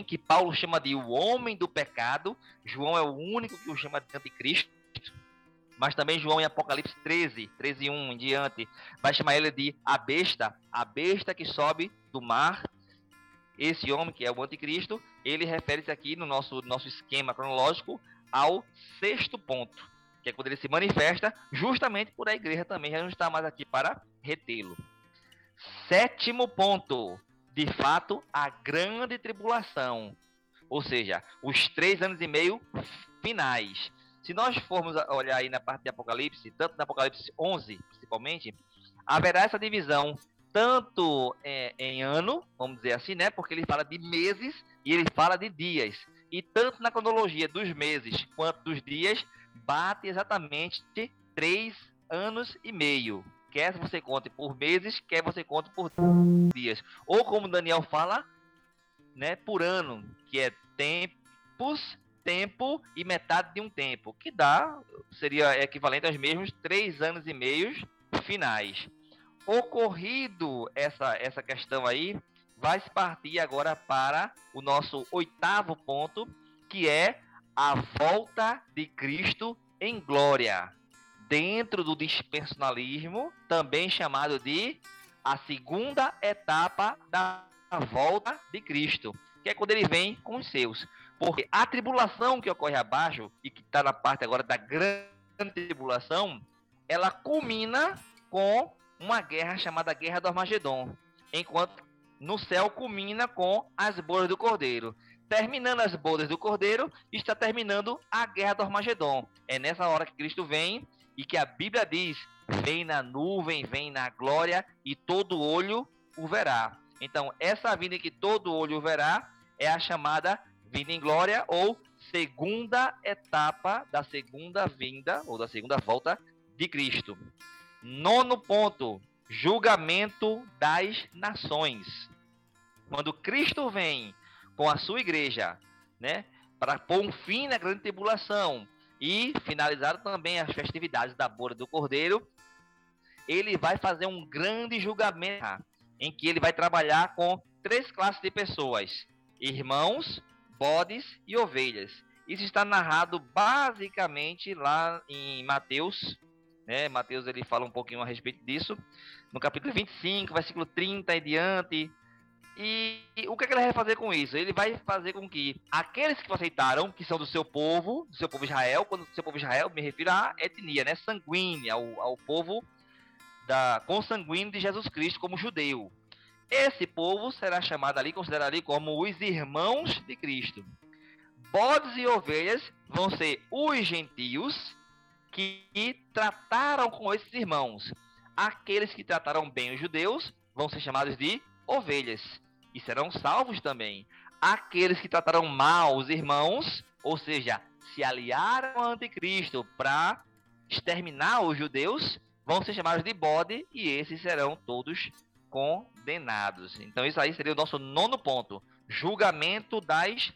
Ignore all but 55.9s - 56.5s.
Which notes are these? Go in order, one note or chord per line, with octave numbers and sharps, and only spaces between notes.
F3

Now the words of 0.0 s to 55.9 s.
que Paulo chama de o homem do pecado, João é o único que o chama de anticristo, mas também João em Apocalipse 13, 13 1 em diante, vai chamar ele de a besta, a besta que sobe do mar. Esse homem, que é o anticristo, ele refere-se aqui no nosso, nosso esquema cronológico ao sexto ponto, que é quando ele se manifesta, justamente por a igreja também já não está mais aqui para retê-lo. Sétimo ponto, de fato, a grande tribulação, ou seja, os três anos e meio finais. Se nós formos olhar aí na parte de Apocalipse, tanto na Apocalipse 11, principalmente, haverá essa divisão tanto é, em ano, vamos dizer assim, né? Porque ele fala de meses e ele fala de dias. E tanto na cronologia dos meses quanto dos dias, bate exatamente três anos e meio. Quer você conte por meses, quer você conte por